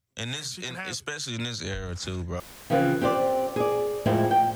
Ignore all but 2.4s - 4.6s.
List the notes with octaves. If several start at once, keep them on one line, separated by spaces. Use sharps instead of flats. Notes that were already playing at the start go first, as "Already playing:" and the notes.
C#3 E3 F3 C4 F4 B4
C4 G4 C5 D5
G#4 D5
F2 A2 G#3 C4 E4
G5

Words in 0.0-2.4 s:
and this, and have it. especially in this era too, bro.